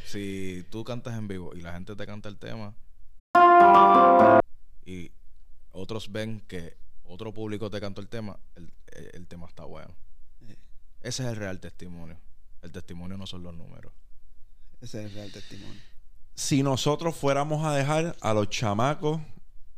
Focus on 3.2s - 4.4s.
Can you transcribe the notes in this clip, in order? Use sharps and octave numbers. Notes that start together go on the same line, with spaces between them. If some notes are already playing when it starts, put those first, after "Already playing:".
F4
G3
D6
C4
A2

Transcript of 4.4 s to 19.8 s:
y otros ven que otro público te cantó el tema, el, el- el tema está bueno. Ese es el real testimonio. El testimonio no son los números. Ese es el real testimonio. si nosotros fuéramos a dejar a los chamacos